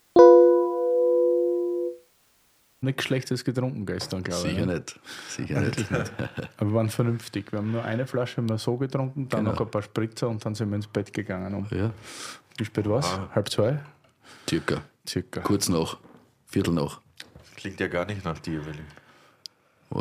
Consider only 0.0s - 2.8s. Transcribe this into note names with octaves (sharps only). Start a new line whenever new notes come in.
F4 B4